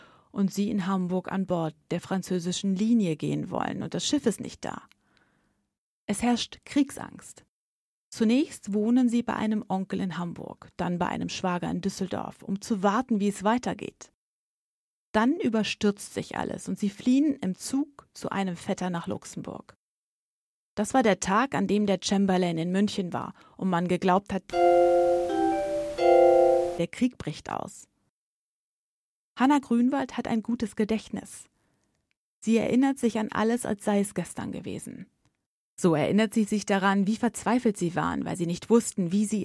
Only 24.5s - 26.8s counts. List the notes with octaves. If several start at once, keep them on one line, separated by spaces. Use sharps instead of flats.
F4 C5 F5 F#5
E4 G4 G5
D5
F4 B4 C5 E5 F5 G5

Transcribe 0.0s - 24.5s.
und sie in Hamburg an Bord der französischen Linie gehen wollen und das Schiff ist nicht da. Es herrscht Kriegsangst. Zunächst wohnen sie bei einem Onkel in Hamburg, dann bei einem Schwager in Düsseldorf, um zu warten, wie es weitergeht. Dann überstürzt sich alles und sie fliehen im Zug zu einem Vetter nach Luxemburg. Das war der Tag, an dem der Chamberlain in München war und man geglaubt hat,